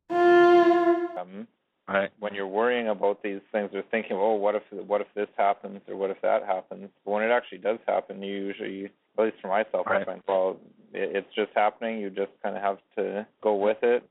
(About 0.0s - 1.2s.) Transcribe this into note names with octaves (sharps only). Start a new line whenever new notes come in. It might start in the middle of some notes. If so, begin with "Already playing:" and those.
F4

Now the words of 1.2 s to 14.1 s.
um right. when you're worrying about these things or thinking, oh, what if what if this happens or what if that happens. But when it actually does happen, you usually, at least for myself, right. I find well, it, it's just happening. You just kind of have to go with it.